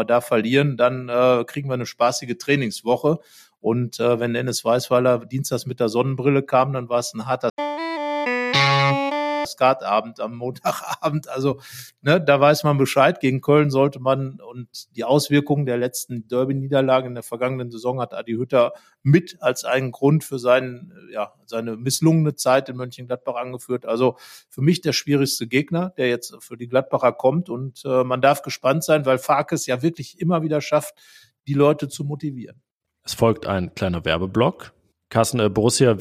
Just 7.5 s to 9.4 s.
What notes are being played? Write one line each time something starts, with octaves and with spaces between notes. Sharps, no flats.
D4
E4
D4
B3
C#3 C#4
D4